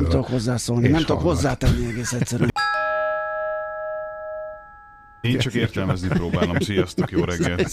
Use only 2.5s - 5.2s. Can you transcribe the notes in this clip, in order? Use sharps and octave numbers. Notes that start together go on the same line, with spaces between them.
G#5 E6 G#6
D#5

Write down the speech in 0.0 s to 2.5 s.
Nem tudok hozzászólni, nem tudok hozzátenni egész egyszerűen.